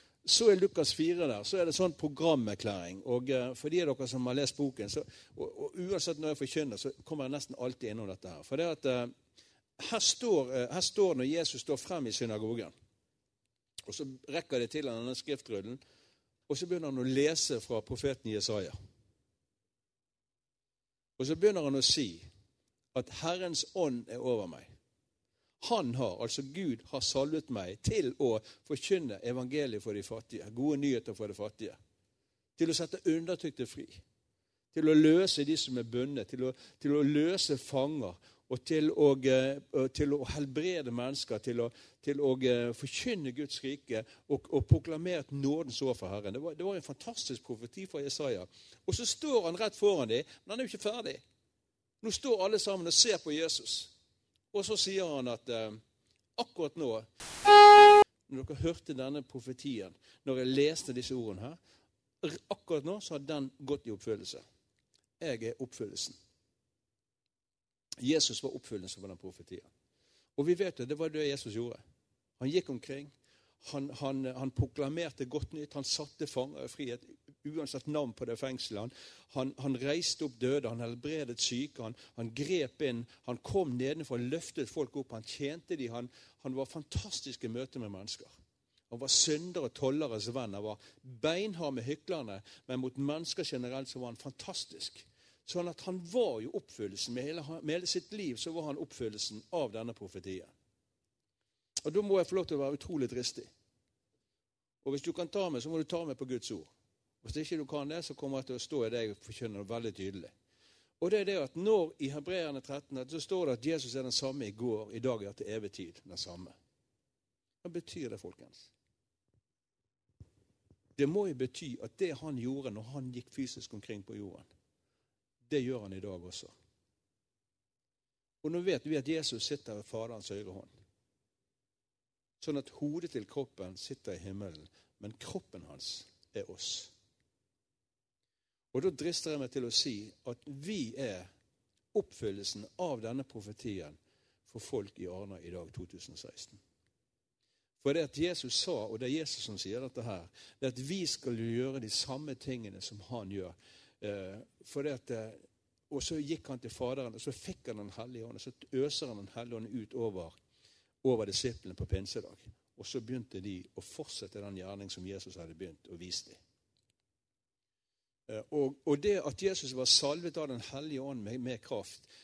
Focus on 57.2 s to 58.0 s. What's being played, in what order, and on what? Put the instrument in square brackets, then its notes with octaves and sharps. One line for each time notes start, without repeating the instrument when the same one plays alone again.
[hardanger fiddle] G#4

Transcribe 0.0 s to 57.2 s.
Så er Lukas 4 der. Så er det sånn programerklæring. Og uh, For de av dere som har lest boken, så, og, og uansett når jeg forkynner, så kommer jeg nesten alltid innom dette her. For det at uh, her, står, her står når Jesus står frem i synagogen, og så rekker det til han denne skriftrullen, og så begynner han å lese fra profeten Jesaja. Og så begynner han å si at Herrens ånd er over meg. Han har, altså Gud, har salvet meg til å forkynne evangeliet for de fattige, gode nyheter for de fattige. Til å sette undertrykte fri. Til å løse de som er bundet. Til å, til å løse fanger. Og til å, uh, til å helbrede mennesker. Til å, til å uh, forkynne Guds rike og, og proklamere et nådens år for Herren. Det var, det var en fantastisk profeti fra Jesaja. Og så står han rett foran dem, men han er jo ikke ferdig. Nå står alle sammen og ser på Jesus. Og så sier han at eh, akkurat nå,